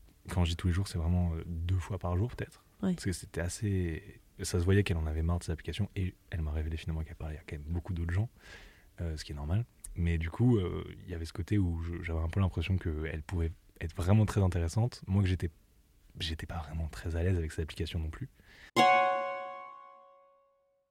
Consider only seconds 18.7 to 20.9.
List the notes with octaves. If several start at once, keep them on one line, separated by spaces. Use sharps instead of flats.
C#5 F#5 G#5 C6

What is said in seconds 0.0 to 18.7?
quand je dis tous les jours, c'est vraiment deux fois par jour, peut-être. Ouais. Parce que c'était assez. Ça se voyait qu'elle en avait marre de ces applications et elle m'a révélé finalement qu'elle parlait à quand même beaucoup d'autres gens, ce qui est normal. Mais du coup, euh, il y avait ce côté où j'avais un peu l'impression qu'elle pouvait être vraiment très intéressante. Moi, que j'étais j'étais pas vraiment très à l'aise avec ces applications non plus.